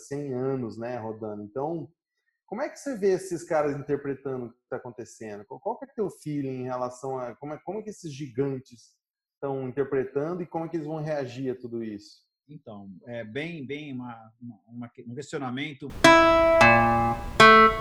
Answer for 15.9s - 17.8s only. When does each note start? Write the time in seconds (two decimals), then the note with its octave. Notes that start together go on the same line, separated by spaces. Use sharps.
16.04 E4
16.61 A#2
17.40 A3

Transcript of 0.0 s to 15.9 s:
100 anos né, rodando. Então, como é que você vê esses caras interpretando o que está acontecendo? Qual que é o teu feeling em relação a como é, como é que esses gigantes estão interpretando e como é que eles vão reagir a tudo isso? Então, é bem, bem uma, uma, um questionamento